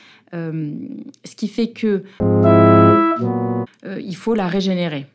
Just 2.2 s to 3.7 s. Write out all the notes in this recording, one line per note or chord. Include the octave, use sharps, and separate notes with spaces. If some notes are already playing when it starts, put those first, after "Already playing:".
Already playing: G#2 F3 G#3 C4
E4 E5
A#2 F#3 B3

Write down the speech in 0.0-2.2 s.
Euh, ce qui fait que